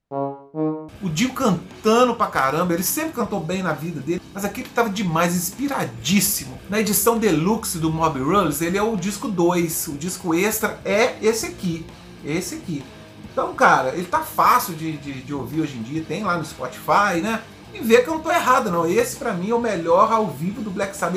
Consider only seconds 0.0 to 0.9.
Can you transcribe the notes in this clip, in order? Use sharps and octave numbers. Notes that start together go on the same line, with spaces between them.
C#3
D#3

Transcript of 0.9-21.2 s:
O Dio cantando pra caramba, ele sempre cantou bem na vida dele, mas aqui ele tava demais, inspiradíssimo. Na edição deluxe do Mob Rules, ele é o disco 2, o disco extra é esse aqui, esse aqui. Então, cara, ele tá fácil de, de, de, ouvir hoje em dia, tem lá no Spotify, né? E ver que eu não tô errado, não. Esse para mim é o melhor ao vivo do Black Sabbath.